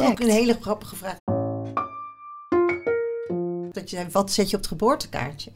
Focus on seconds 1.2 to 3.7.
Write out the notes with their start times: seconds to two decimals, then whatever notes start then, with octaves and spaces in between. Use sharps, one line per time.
1.28 A1
1.77 D6
2.52 F4
2.69 C#7
2.87 A#4
3.30 F3